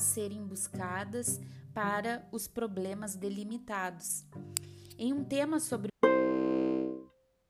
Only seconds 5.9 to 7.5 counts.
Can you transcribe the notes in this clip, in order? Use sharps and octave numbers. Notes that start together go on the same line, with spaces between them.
C2 C5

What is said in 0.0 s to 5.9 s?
serem buscadas para os problemas delimitados. Em um tema sobre